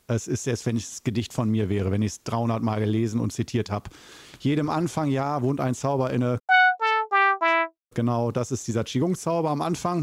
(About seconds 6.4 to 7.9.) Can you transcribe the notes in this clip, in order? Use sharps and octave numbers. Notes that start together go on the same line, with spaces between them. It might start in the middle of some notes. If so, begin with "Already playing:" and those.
F#5
A4
G4
E4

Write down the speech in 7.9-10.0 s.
Genau, das ist dieser Qigong-Zauber am Anfang.